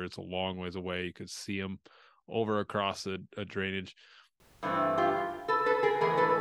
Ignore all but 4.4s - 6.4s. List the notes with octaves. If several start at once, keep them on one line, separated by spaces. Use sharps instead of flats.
G2 E3 A3 C4
F4 G4
A4 B4
A4 B4
G#4 A#4
A2 E3 G#3 B3 G#4 A#4
A4 B4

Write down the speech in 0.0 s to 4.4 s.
It's a long ways away. You could see him over across a, a drainage.